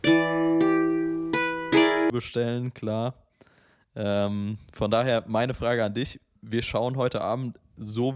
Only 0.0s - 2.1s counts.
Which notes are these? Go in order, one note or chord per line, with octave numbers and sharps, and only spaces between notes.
E3 D5
G4
B4
E4 G#4 A#4 D5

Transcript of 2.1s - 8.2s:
bestellen, klar. Ähm, von daher meine Frage an dich. Wir schauen heute Abend, so